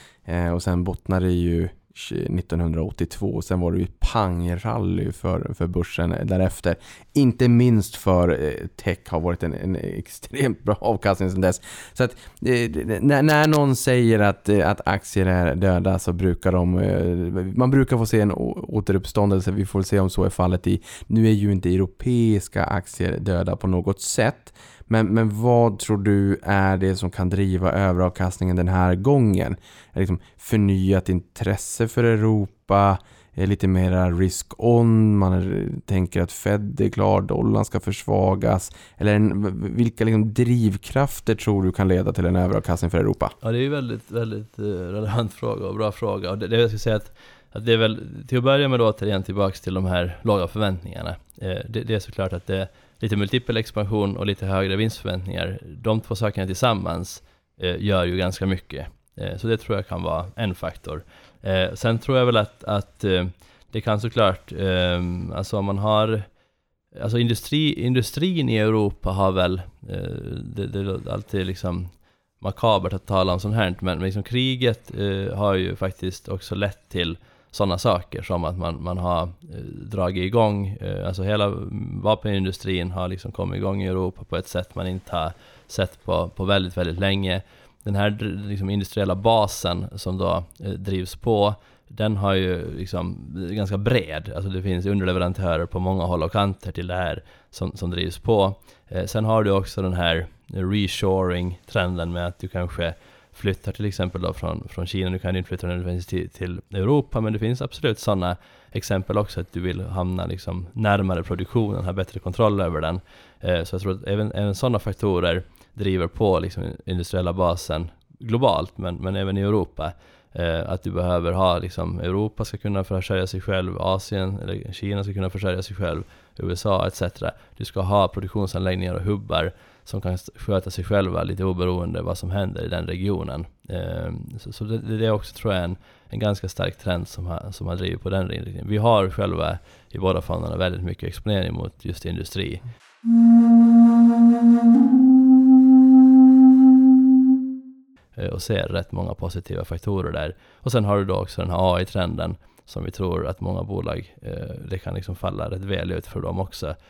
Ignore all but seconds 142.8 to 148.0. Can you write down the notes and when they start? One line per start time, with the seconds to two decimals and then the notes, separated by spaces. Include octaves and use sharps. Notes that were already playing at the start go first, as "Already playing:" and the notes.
143.04 A#3
144.75 C#4
144.85 C4